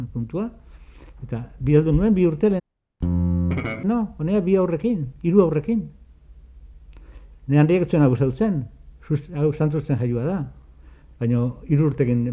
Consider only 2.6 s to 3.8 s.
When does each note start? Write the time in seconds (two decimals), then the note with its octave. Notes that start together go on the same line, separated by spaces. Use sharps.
3.02 F2
3.51 C3
3.57 B2
3.64 A2